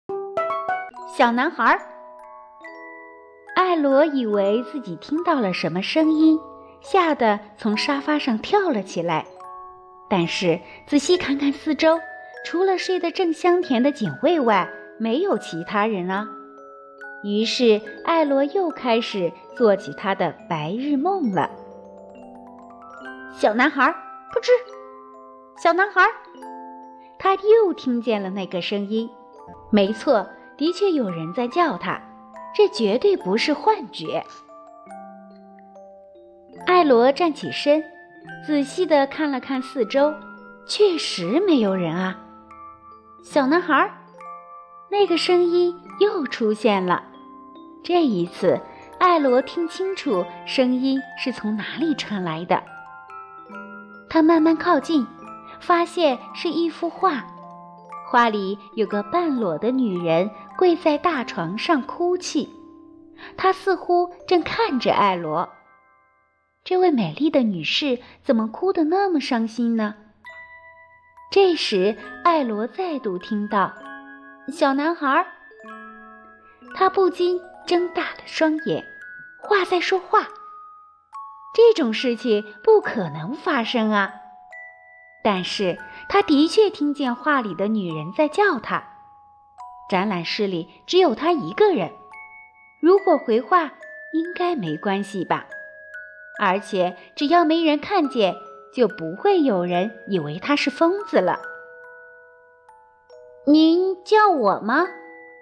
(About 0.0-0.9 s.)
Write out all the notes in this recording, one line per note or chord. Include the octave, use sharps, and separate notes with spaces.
G4
E5
C#6
F#5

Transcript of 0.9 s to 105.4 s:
小男孩，艾罗以为自己听到了什么声音，吓得从沙发上跳了起来。但是仔细看看四周，除了睡得正香甜的警卫外，没有其他人啊。于是艾罗又开始做起他的白日梦了。小男孩，噗嗤！小男孩，他又听见了那个声音，没错。的确有人在叫他，这绝对不是幻觉。艾罗站起身，仔细地看了看四周，确实没有人啊。小男孩，那个声音又出现了。这一次，艾罗听清楚声音是从哪里传来的。他慢慢靠近，发现是一幅画。画里有个半裸的女人跪在大床上哭泣，她似乎正看着艾罗。这位美丽的女士怎么哭得那么伤心呢？这时，艾罗再度听到“小男孩”，他不禁睁大了双眼。画在说话，这种事情不可能发生啊！但是。他的确听见画里的女人在叫他。展览室里只有他一个人，如果回话，应该没关系吧？而且只要没人看见，就不会有人以为他是疯子了。您叫我吗？